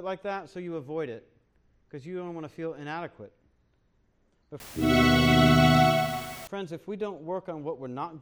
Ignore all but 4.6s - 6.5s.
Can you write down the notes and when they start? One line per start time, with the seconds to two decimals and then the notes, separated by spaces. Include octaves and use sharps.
4.77 D#2 B2 E5 F#5 C#6